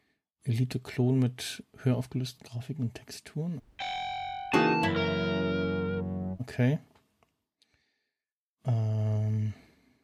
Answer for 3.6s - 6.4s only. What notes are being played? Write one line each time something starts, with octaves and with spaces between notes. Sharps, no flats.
F#5 G5
C#3 E3 A#3 D#4 F#4 G#4 A5
F#2 E4
A#4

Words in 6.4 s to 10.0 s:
Okay. Ähm,